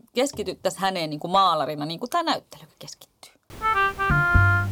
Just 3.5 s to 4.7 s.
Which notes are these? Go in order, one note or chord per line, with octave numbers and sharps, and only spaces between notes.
A4
G4
G4
D3 F4
G2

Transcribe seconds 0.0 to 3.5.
keskityttäisiin häneen niin kuin maalarina, niin kuin tämä näyttely keskittyy.